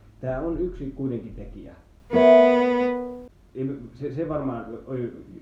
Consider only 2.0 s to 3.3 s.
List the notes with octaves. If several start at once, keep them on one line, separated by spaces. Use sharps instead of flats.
B3 A#4 C#5 E5